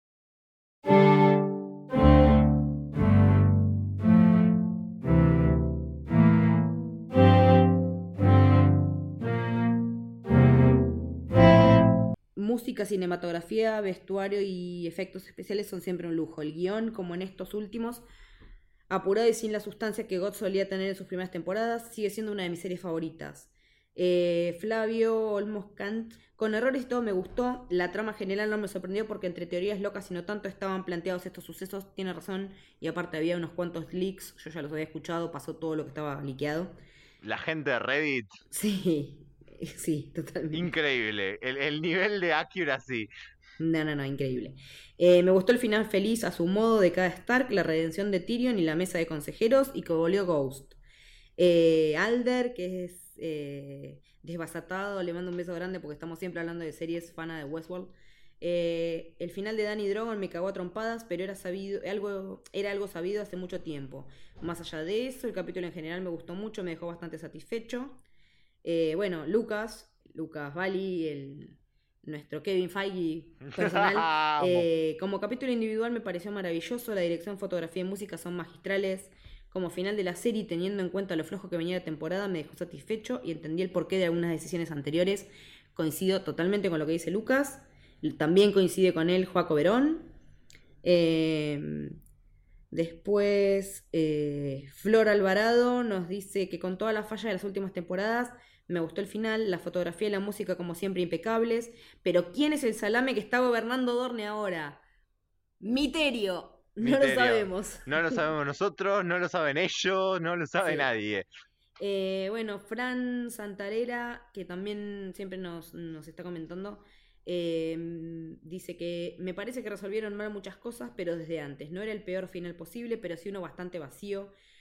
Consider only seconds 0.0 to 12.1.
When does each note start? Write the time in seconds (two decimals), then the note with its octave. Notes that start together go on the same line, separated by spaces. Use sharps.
0.88 D3 G3 D4 A4
1.92 D2 D3 A3 C4
2.97 G1 G2 D3 A3
4.01 A2 F3 A3
5.05 D2 C3 E3
6.09 A2 E3 A#3
7.14 G2 F3 C4 G4
8.18 G2 D3 F3 C4
9.22 A#2 F3 A#3
10.26 E2 C3 G3 A#3
11.31 A#1 A2 F3 C4 E4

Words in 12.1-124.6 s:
Música, cinematografía, vestuario y efectos especiales son siempre un lujo. El guion, como en estos últimos, apurado y sin la sustancia que God solía tener en sus primeras temporadas, sigue siendo una de mis series favoritas. Eh, Flavio Olmos Kant, con errores y todo me gustó. La trama general no me sorprendió porque entre teorías locas y no tanto estaban planteados estos sucesos. Tiene razón. Y aparte había unos cuantos leaks. Yo ya los había escuchado. Pasó todo lo que estaba liqueado. La gente de Reddit. Sí. Sí, totalmente. Increíble. El, nivel de accuracy. No, no, no, increíble. Eh, me gustó el final feliz a su modo de cada Stark, la redención de Tyrion y la mesa de consejeros y que volvió Ghost. Eh, Alder, que es eh, desbasatado, le mando un beso grande porque estamos siempre hablando de series fana de Westworld. Eh, el final de Danny Drogon me cagó a trompadas, pero era sabido, algo, era algo sabido hace mucho tiempo. Más allá de eso, el capítulo en general me gustó mucho, me dejó bastante satisfecho. Eh, bueno, Lucas, Lucas Bali, el, nuestro Kevin Feige personal, eh, como capítulo individual me pareció maravilloso, la dirección, fotografía y música son magistrales. Como final de la serie, teniendo en cuenta lo flojo que venía la temporada, me dejó satisfecho y entendí el porqué de algunas decisiones anteriores. Coincido totalmente con lo que dice Lucas. También coincide con él Joaco Verón. Eh, después, eh, Flor Alvarado nos dice que con toda la falla de las últimas temporadas, me gustó el final, la fotografía y la música como siempre impecables, pero ¿quién es el salame que está gobernando Dorne ahora? Miterio. No lo sabemos. No lo sabemos nosotros, no lo saben ellos, no lo sabe nadie. Eh, bueno, Fran Santarera, que también siempre nos, nos está comentando, Em, dice que me parece que resolvieron mal muchas cosas, pero desde antes. No era el peor final posible, pero sí uno bastante vacío,